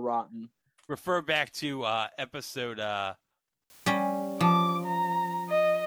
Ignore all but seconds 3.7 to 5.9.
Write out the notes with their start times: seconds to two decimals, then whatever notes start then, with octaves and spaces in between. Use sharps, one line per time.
3.86 G3 C#4
4.40 F3 D6
4.85 A#5
5.49 D#5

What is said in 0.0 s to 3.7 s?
Rotten. Refer back to uh, episode uh,